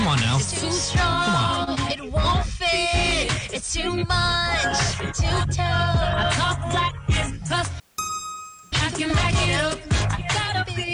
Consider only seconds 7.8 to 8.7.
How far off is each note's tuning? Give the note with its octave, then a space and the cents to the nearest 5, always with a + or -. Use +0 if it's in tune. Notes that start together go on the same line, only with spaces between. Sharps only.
D#6 +20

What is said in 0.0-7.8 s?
Come on now. It's too strong. It won't fit. It's too much. Too tough. I talk like this because